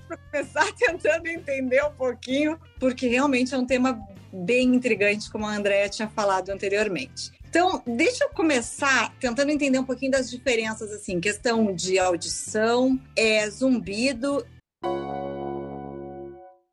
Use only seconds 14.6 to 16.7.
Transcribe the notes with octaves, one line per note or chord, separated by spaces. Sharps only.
C#2 F4 C#5 F#5 B5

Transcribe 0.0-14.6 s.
para começar tentando entender um pouquinho, porque realmente é um tema bem intrigante, como a Andrea tinha falado anteriormente. Então, deixa eu começar tentando entender um pouquinho das diferenças, assim, questão de audição, é, zumbido